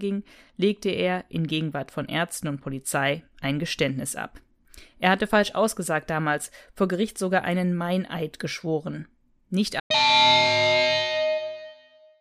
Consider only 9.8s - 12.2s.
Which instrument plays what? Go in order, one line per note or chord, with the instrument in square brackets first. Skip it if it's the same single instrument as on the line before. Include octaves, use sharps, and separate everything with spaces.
[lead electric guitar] D#5 A5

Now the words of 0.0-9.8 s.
ging, legte er in Gegenwart von Ärzten und Polizei ein Geständnis ab. Er hatte falsch ausgesagt damals, vor Gericht sogar einen Meineid geschworen. Nicht